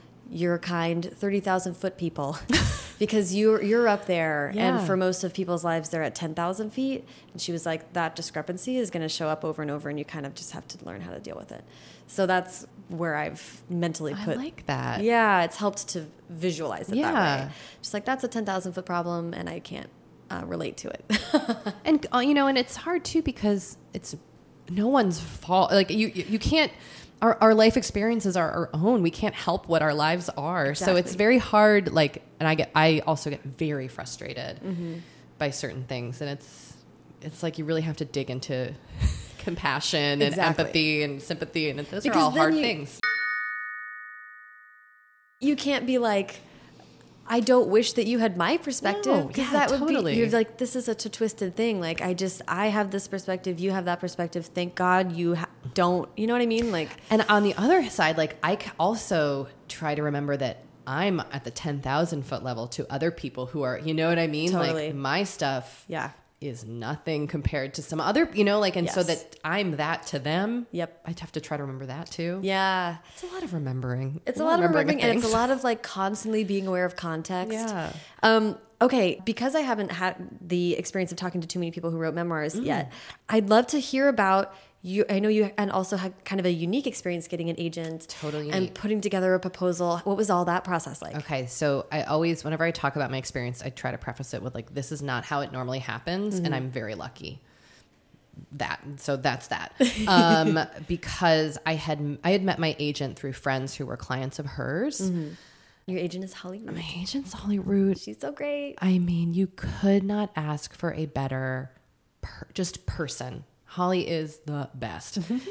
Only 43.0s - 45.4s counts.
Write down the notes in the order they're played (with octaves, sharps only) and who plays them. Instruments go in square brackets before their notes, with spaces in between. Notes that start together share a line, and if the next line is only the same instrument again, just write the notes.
[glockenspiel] D#6 F#6 A6 A#6 C#7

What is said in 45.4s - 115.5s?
You can't be like, I don't wish that you had my perspective No, because yeah, that would totally. be you're like this is such a twisted thing. Like I just I have this perspective, you have that perspective. Thank God you ha don't. You know what I mean? Like And on the other side, like I also try to remember that I'm at the 10,000 foot level to other people who are, you know what I mean? Totally. Like my stuff Yeah. Is nothing compared to some other, you know, like, and so that I'm that to them. Yep. I'd have to try to remember that too. yeah, It's a lot of remembering. It's a lot of remembering, and it's a lot of like constantly being aware of context. Yeah. Um, okay, because I haven't had the experience of talking to too many people who wrote memoirs Mm. yet, I'd love to hear about you. I know you and also had kind of a unique experience getting an agent, Totally and putting together a proposal. What was all that process like? Okay, so I always, whenever I talk about my experience, I try to preface it with like, "This is not how it normally happens," Mm-hmm. and I'm very lucky. That so that's that um, because I had I had met my agent through friends who were clients of hers. Mm-hmm. Your agent is Holly. Root. My agent's Holly Root. She's so great. I mean, you could not ask for a better, per, just person. Holly is the best.